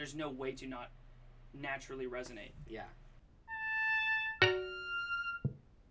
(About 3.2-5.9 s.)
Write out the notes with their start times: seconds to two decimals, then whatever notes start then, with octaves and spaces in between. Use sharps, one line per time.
3.50 A5
4.42 F#4 D5 A#5 F6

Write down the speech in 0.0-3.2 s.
There's no way to not naturally resonate. Yeah.